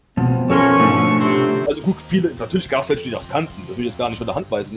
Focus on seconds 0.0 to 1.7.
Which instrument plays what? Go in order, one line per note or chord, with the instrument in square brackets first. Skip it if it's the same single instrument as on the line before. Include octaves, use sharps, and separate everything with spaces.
[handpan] B2 C4 [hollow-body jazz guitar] F3 [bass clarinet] B3
[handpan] F3 F4 C#5 [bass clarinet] C#4 [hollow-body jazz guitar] A4 A#4 C6 [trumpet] C#6
[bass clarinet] G#2 [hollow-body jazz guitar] B2 D3 A3
[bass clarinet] C3 [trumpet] C4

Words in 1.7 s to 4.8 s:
Also gut, viele, natürlich gab es welche, die das kannten. Das will ich jetzt gar nicht von der Hand weisen.